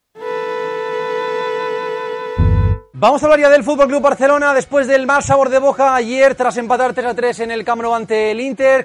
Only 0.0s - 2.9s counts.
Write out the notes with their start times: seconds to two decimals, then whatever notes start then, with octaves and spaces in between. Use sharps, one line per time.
0.20 A4 B4
2.38 G1 E2